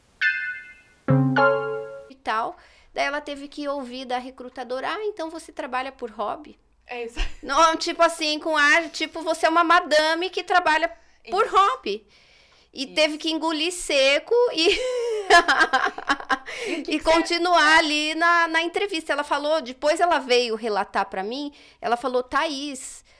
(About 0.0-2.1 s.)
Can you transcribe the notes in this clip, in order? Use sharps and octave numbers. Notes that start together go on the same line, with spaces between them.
F#6 G6 A6 C7 D#7 E7
C#3 C4
A4 C#5 G#5 C6 F6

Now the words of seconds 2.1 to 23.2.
e tal. Daí ela teve que ouvir da recrutadora: ah, então você trabalha por hobby? É isso. Não, tipo assim, com ar, tipo, você é uma madame que trabalha por Isso. hobby. E Isso. teve que engolir seco e, E que e que você- continuar ali na, na entrevista. Ela falou, depois ela veio relatar pra mim, ela falou, Thaís,